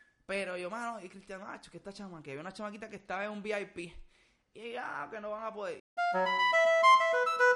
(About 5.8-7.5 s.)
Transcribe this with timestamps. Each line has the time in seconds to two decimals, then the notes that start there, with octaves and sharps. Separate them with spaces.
5.98 F5
6.13 F#3
6.26 B5
6.39 B5
6.53 E5
6.66 E5
6.83 C6
7.00 E5
7.13 B4
7.26 E6
7.39 B4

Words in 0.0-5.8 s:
Pero yo, mano, y Cristian, macho, que esta chama, que había una chamaquita que estaba en un VIP. Y ya, que no van a poder.